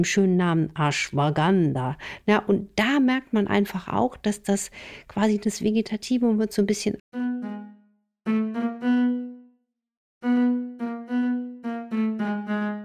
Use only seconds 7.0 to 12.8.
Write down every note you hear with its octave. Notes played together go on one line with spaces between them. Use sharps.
B3
G#3
A3
A#3
B3
B3
A#3
B3
A#3
A3
G#3
G#3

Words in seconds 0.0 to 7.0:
dem schönen Namen Ashwagandha. Ja, und da merkt man einfach auch, dass das quasi das Vegetativum wird so ein bisschen